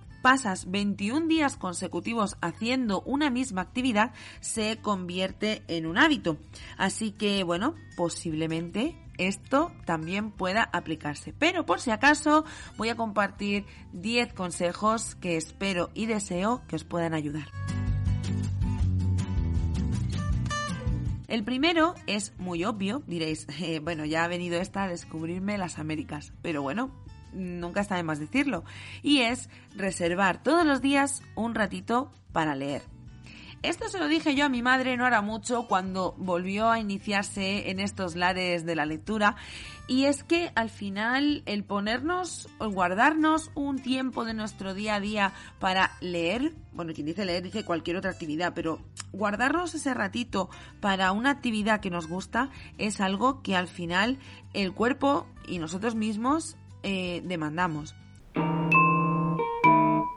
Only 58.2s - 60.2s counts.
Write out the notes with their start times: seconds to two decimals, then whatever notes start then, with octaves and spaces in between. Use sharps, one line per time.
58.36 D3 E3 A#4
58.72 C6 E7
59.39 A#4
59.64 D#3 A3 B5 D7